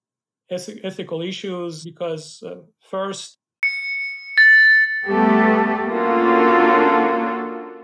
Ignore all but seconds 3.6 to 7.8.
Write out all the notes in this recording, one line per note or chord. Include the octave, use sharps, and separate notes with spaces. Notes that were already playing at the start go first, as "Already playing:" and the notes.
C#7
A6
G3 A3 B3 G4 A4
A#3 C#4 D4 F4 F#4 A4